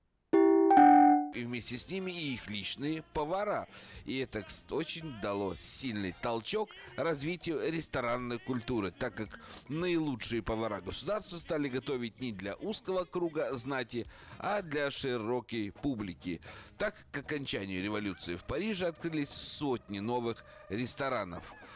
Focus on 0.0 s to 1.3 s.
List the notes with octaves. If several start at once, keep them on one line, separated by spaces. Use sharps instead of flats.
E4 G4
G5
D4 F#5